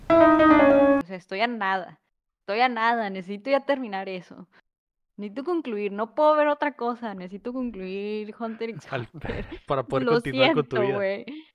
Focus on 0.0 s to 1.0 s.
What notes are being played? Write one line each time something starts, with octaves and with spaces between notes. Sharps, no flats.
E4
D#4
D#4
D4
C#4
C#4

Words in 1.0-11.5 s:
o sea, estoy a nada. Estoy a nada. Necesito ya terminar eso. Necesito concluir. No puedo ver otra cosa. Necesito concluir Hunter x Hunter. para poder Lo continuar con tu vida.